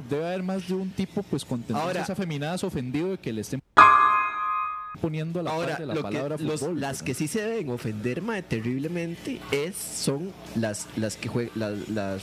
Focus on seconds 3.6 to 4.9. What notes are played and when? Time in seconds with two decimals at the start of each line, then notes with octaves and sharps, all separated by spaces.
3.77 C6 D6 D#6 G#6